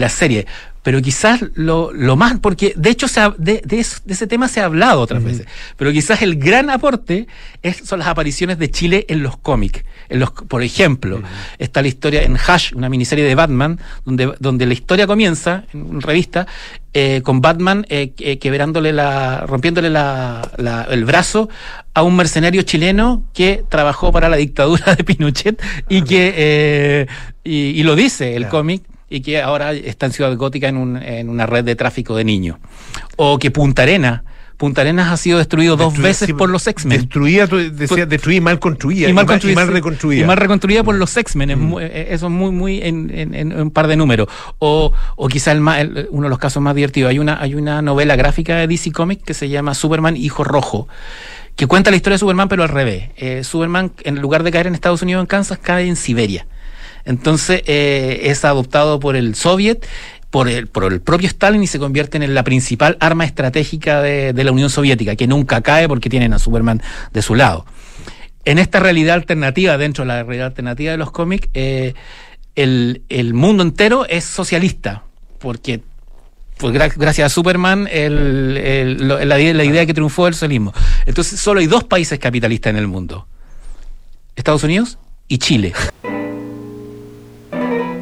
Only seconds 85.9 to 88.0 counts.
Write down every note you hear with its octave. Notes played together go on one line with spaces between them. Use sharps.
A#2 G#3 D4 B4
F3 B3 D#4 D5
B4
A#4
B4